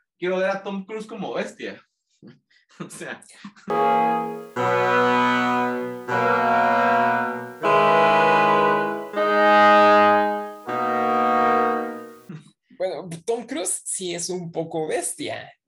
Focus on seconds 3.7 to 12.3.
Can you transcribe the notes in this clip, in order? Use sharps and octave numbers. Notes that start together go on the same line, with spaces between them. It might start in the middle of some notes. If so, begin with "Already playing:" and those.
Already playing: E3 A#3 C#4 G#4
B2 F#3 B3
B2 F#3 A#3
D#3 G#3 C#4 E4 B4
G#3 D#4 G#4
B2 A#3 D#4 F#4 A#4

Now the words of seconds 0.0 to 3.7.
quiero ver a Tom Cruise como bestia. o sea.